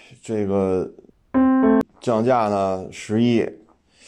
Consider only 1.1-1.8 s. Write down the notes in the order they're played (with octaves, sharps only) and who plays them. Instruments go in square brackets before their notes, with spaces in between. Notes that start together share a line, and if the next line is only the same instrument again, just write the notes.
[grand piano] C4
A3